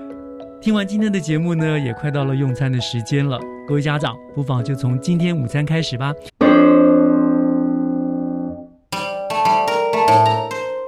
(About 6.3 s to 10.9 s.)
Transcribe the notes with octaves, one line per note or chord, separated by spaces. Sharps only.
F2 D4 C5 C#5
G3
A3
G3
A#4
A3
A2
A#5
C5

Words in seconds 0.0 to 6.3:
听完今天的节目呢，也快到了用餐的时间了。各位家长，不妨就从今天午餐开始吧，